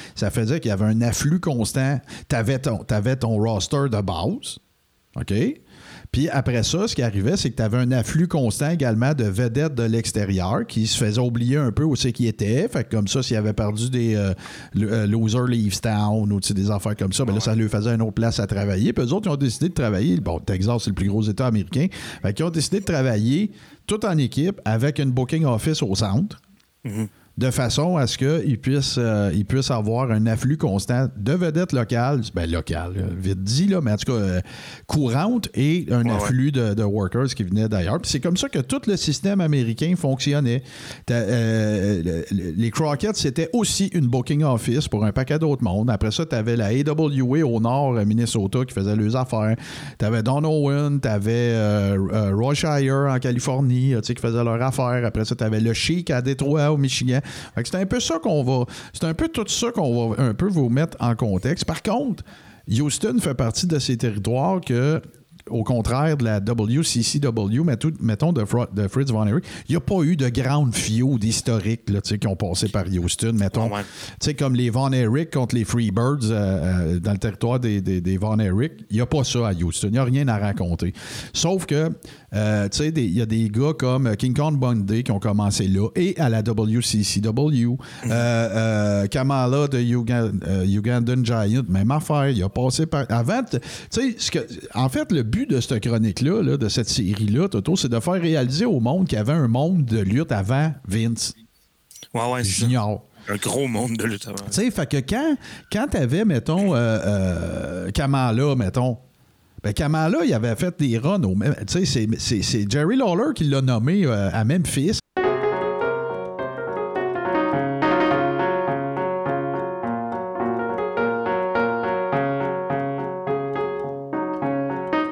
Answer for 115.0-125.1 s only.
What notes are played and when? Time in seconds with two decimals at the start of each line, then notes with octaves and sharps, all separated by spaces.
115.17 F#4
115.24 C3 G#4
115.43 G#4
115.52 F#3
115.62 G#4
115.81 C3 A#4
116.09 F#3
116.39 C3 C5
116.58 A#4
116.67 F#3
116.77 G#4
116.96 C3 F#4
117.15 F4
117.25 F#3
117.35 D#4
117.53 C#3
117.82 F#3 D#4
117.91 F4
118.00 D#4
118.11 C#3 F4
118.39 F#3
118.67 C#3
118.96 F#3
119.26 C#3 F4
119.53 F#3
119.83 A#2
120.12 F#3
120.35 F4
120.40 A#2 F#4
120.59 A#4
120.69 F#3
120.78 G#4
120.97 A#2 A#4
121.26 F#3
121.55 A#2 A#4
121.83 F#3
122.12 C#3
122.40 F#3
122.70 C#3
122.98 F#3
123.27 C#3 G#4
123.55 F#3 G#4
123.84 C#3
124.13 F#3 D#4
124.42 C#3 C#4
124.70 F#3
124.93 D#4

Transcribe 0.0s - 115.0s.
Ça faisait qu'il y avait un afflux constant. Tu avais ton, t'avais ton roster de base. OK? Puis après ça, ce qui arrivait, c'est que tu avais un afflux constant également de vedettes de l'extérieur qui se faisaient oublier un peu où c'est qu'ils étaient. Fait que comme ça, s'ils avaient perdu des euh, euh, Loser Leaves Town ou des affaires comme ça, ben là, ça leur faisait une autre place à travailler. Puis eux autres, ils ont décidé de travailler. Bon, Texas, c'est le plus gros État américain. Fait qu'ils ont décidé de travailler tout en équipe avec une booking office au centre de façon à ce qu'ils puissent, euh, ils puissent avoir un afflux constant de vedettes locales, ben locales, euh, vite dit, là, mais en tout cas euh, courantes, et un Ouais, afflux de, de workers qui venaient d'ailleurs. C'est comme ça que tout le système américain fonctionnait. Euh, les Crockett's, c'était aussi une booking office pour un paquet d'autres mondes. Après ça, tu avais la AWA au nord, Minnesota, qui faisait leurs affaires. Tu avais Don Owen, tu avais Royshire en Californie, tu sais, qui faisait leurs affaires. Après ça, tu avais le Chic à Détroit, au Michigan. C'est un peu ça qu'on va. C'est un peu tout ça qu'on va un peu vous mettre en contexte. Par contre, Houston fait partie de ces territoires que. Au contraire de la WCCW, mettons, de, de Fritz Von Erich, il n'y a pas eu de grande feud historique là, qui ont passé par Houston, mettons. Ouais, sais, comme les Von Erich contre les Freebirds euh, euh, dans le territoire des, des, des Von Erich, il n'y a pas ça à Houston. Il n'y a rien à raconter. Sauf que, euh, tu sais, il y a des gars comme King Kong Bundy qui ont commencé là et à la WCCW. Euh, euh, Kamala de Ugan- euh, Ugandan Giant, même affaire. Il a passé par. Avant, tu sais, en fait, le but de cette chronique-là, là, de cette série-là, Toto, c'est de faire réaliser au monde qu'il y avait un monde de lutte avant Vince Ouais, ouais. Junior. Un gros monde de lutte avant. Tu sais, fait que quand, quand t'avais, mettons, euh, euh, Kamala, mettons, ben Kamala, il avait fait des runs au même. Tu sais, c'est- Jerry Lawler qui l'a nommé euh, à Memphis.